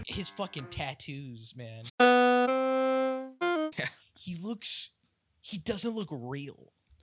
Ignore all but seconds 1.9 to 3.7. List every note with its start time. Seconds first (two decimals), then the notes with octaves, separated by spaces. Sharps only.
2.00 B3
2.48 C4
3.42 F4
3.56 D#4